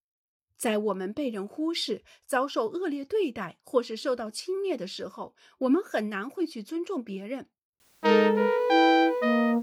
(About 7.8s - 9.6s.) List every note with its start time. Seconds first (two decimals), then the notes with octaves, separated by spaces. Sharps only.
8.04 G#3 D#4 A4 A#4
8.36 A#4 B4
8.70 E4 G5
9.22 A#3 D#5